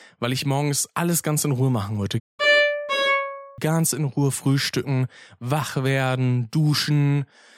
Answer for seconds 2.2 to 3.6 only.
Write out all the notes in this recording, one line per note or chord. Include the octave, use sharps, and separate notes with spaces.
D5
C#5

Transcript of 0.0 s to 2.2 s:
weil ich morgens alles ganz in Ruhe machen wollte.